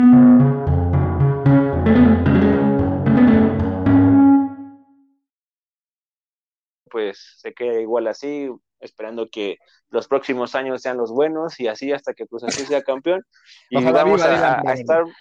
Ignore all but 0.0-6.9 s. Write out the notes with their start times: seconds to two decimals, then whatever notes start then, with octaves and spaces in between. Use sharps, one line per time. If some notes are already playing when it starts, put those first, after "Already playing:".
Already playing: B3
0.13 C#3
0.40 C#3
0.67 F2
0.93 C#3
1.20 C#3
1.46 C#3 C#4
1.73 F2
1.86 A3
1.95 B3
2.00 F2
2.05 A3
2.26 C#3 G#3
2.34 F#3
2.41 G#3
2.52 C#3
2.79 F#2
3.06 C#3 A3
3.17 B3
3.27 A3
3.33 F#2
3.59 F#2
3.86 G#2 C#4